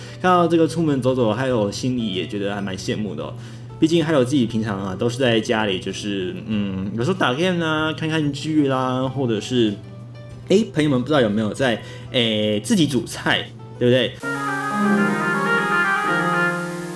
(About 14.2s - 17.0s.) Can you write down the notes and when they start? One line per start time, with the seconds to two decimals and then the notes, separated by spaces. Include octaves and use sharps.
14.22 C#3 A#4
14.35 G#4
14.47 G4
14.60 G#4
14.71 G#3 G#4
14.79 G3
14.84 F3 G4
14.96 D#3 F4
15.09 F3 D#4
15.21 G3 F4
15.34 C#4
15.46 A#4
15.59 G#4
15.71 F4
15.84 G4
15.96 G#4
16.04 D#3
16.08 F3 A#4
16.21 G#4
16.33 F4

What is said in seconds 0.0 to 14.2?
看到这个出门走走，还有心里也觉得还蛮羡慕的哦。毕竟还有自己平常啊，都是在家里，就是嗯，有时候打 game 啊，看看剧啦，或者是，诶，朋友们不知道有没有在诶自己煮菜。对不对？